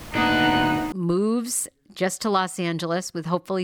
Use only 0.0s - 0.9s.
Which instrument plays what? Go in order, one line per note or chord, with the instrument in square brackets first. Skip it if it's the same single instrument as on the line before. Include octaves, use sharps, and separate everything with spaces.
[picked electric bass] G#1 A#2 A#3 [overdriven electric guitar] D2 D4 [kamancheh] B3 F#6 [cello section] D#4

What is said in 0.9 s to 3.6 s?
moves just to Los Angeles with hopefully